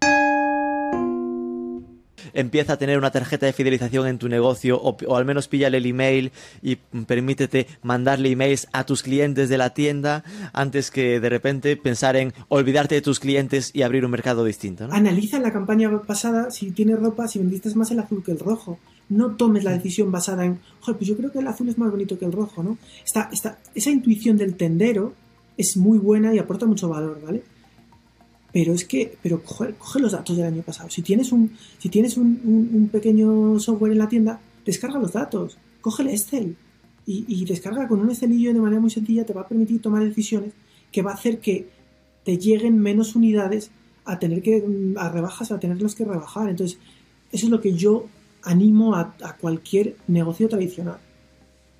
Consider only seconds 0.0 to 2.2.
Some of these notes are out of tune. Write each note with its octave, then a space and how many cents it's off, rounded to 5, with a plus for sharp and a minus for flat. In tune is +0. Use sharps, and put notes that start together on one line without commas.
D4 +0 D5 +0 G#5 +0
B3 +10 F4 -5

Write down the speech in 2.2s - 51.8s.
empieza a tener una tarjeta de fidelización en tu negocio o, al menos píllale el email y permítete mandarle emails a tus clientes de la tienda antes que de repente pensar en olvidarte de tus clientes y abrir un mercado distinto. Analiza la campaña pasada si tienes ropa, si vendiste más el azul que el rojo. No tomes la decisión basada en, joder, pues yo creo que el azul es más bonito que el rojo, ¿no? Esta, esta, esa intuición del tendero es muy buena y aporta mucho valor, ¿vale? Pero es que, pero coge, los datos del año pasado. Si tienes un, si tienes un, pequeño software en la tienda, descarga los datos, coge el Excel y, descarga con un Excelillo de manera muy sencilla, te va a permitir tomar decisiones que va a hacer que te lleguen menos unidades a tener que, a rebajas, a tenerlos que rebajar. Entonces, eso es lo que yo animo a cualquier negocio tradicional.